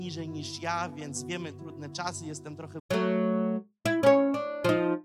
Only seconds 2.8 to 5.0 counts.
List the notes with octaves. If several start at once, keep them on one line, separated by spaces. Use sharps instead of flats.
F#3 A3
E4
C#4 C#5
D4
F3 D#4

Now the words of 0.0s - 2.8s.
niżej niż ja, więc wiemy trudne czasy, jestem trochę